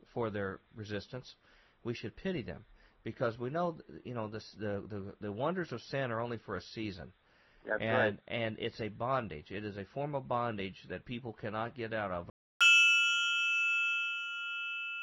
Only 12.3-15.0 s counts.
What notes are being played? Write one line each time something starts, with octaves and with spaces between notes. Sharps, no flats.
F6 E7 F#7 G7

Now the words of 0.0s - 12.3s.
for their resistance. We should pity them because we know you know this, the the the wonders of sin are only for a season, That's and right. and it's a bondage. It is a form of bondage that people cannot get out of.